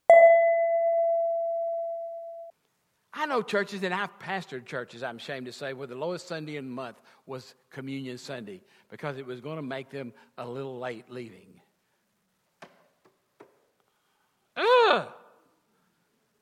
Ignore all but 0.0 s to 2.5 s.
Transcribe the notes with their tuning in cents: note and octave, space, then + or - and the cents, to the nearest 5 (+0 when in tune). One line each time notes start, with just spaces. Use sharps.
E5 +30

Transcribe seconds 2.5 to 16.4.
I know churches, and I've pastored churches, I'm ashamed to say, where the lowest Sunday in the month was Communion Sunday because it was going to make them a little late leaving. Ugh!